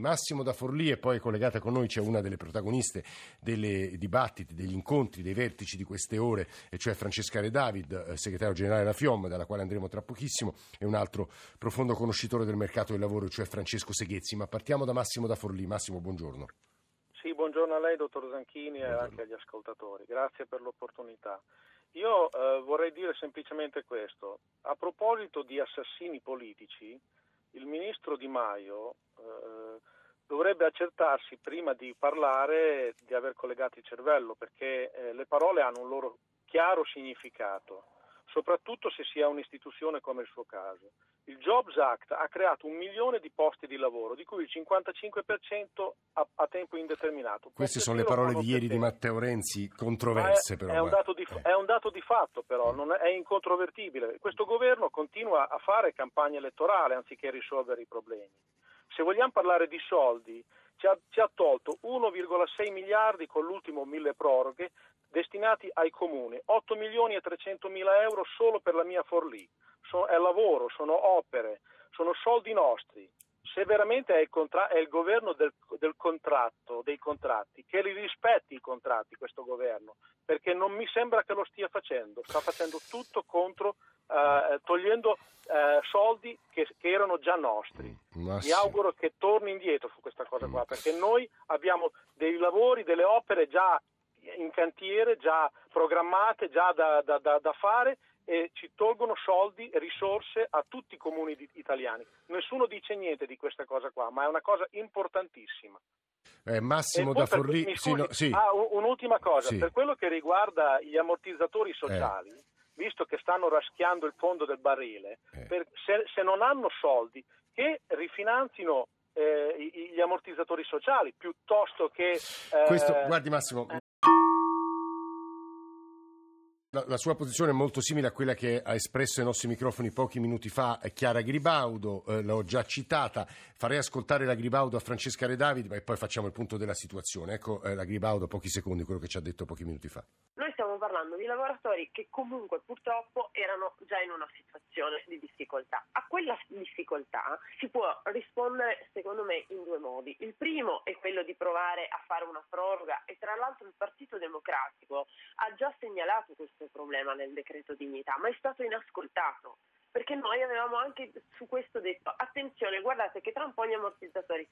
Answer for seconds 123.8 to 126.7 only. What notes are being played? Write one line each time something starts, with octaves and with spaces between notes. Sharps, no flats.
E4 A#5 C#6 D6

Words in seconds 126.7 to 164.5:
la, la, sua posizione è molto simile a quella che ha espresso ai nostri microfoni pochi minuti fa Chiara Gribaudo, eh, l'ho già citata, farei ascoltare la Gribaudo a Francesca Redavid e poi facciamo il punto della situazione. Ecco eh, la Gribaudo, pochi secondi, quello che ci ha detto pochi minuti fa. Noi stiamo parlando di lavoratori che comunque purtroppo erano già in una situazione di difficoltà. A quella difficoltà si può rispondere secondo me in due modi. Il primo è quello di provare a fare una proroga e tra l'altro il Partito Democratico ha già segnalato questo problema nel decreto dignità, ma è stato inascoltato. Perché noi avevamo anche su questo detto attenzione, guardate che tra un po' gli ammortizzatori